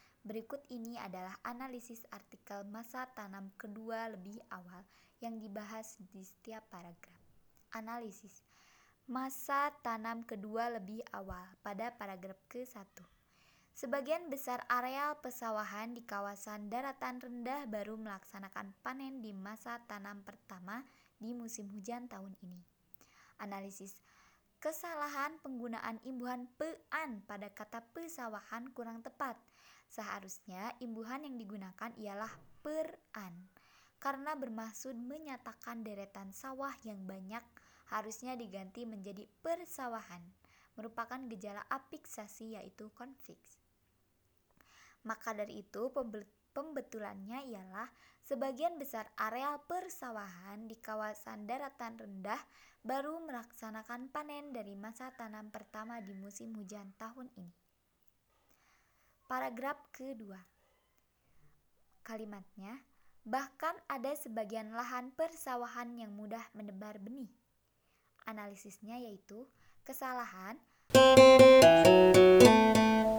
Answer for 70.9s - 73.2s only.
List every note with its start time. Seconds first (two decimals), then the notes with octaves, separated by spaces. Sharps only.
70.95 C4
71.17 C4
71.39 C4
71.62 E3
71.85 F#3
72.14 F#3
72.40 B3
72.45 A3
72.75 A3